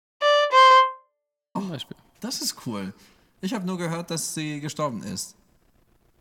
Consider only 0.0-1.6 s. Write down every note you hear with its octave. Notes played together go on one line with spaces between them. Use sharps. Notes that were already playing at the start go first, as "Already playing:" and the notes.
D5
C5